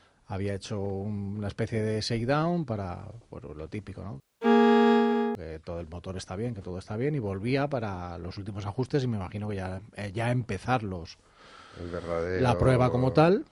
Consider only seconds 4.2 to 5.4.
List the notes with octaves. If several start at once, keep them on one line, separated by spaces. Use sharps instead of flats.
A#3 G#4